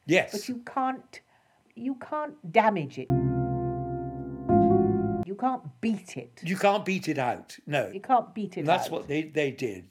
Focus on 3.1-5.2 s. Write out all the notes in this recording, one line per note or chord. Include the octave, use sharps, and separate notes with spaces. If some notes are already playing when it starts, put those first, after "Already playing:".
Already playing: C#2 C3 F3 F4
A1 G#2 F3 F4
F#4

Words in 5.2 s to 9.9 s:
You can't beat it. You can't beat it out. No. You can't beat it and that's out. what they, they did.